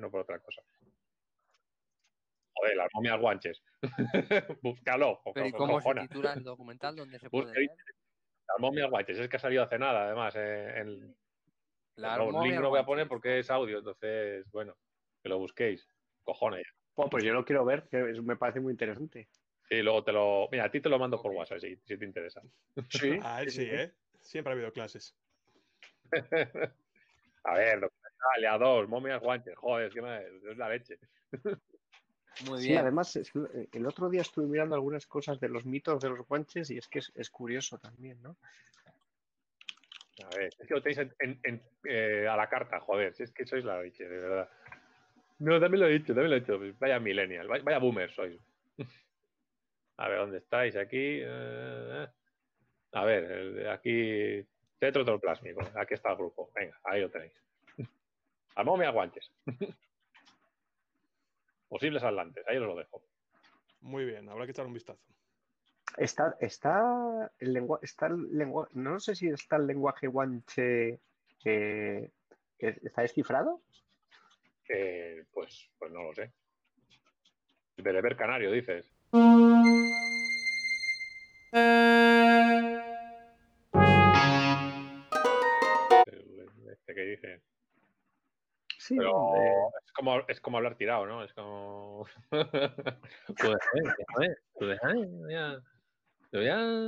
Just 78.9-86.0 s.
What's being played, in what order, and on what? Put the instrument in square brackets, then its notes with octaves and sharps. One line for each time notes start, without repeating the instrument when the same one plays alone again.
[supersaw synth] A#3
C7
[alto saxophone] A#3
[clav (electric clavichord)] G1 F#3 [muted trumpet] G#4
[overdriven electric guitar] C#3 C#4 [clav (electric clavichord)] A#5
[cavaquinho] D#5 G5
B4 C#5
A#5
C5 D#5 A#5
A#5
F4 F#4 A#4 B4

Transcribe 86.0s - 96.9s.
este que dice. Sí, Pero eh, es, como, es como hablar tirado, ¿no? Es como. pues, joder, joder, pues déjame, ya. Yo ya